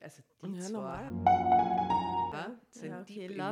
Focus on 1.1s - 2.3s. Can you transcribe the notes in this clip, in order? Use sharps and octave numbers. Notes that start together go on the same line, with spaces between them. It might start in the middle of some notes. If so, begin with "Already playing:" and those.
Already playing: F#2 F3 A#3
F#5
F#5
G#5
G#5
A#5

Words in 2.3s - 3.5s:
ja. sind Ja, okay, immer,